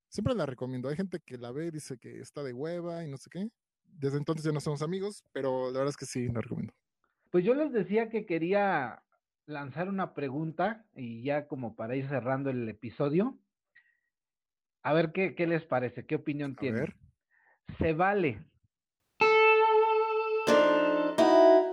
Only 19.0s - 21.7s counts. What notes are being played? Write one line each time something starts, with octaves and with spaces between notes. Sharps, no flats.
A4
F3 D4 D#4
D#4 E4 F#4